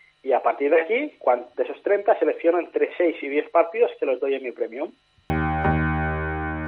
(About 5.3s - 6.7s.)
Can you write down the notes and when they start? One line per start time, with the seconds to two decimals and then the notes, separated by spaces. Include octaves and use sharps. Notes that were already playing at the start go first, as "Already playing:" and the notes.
Already playing: D#2
5.64 D#2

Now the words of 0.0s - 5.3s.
Y a partir de aquí, de esos 30, selecciono entre 6 y 10 partidos que los doy en mi premium.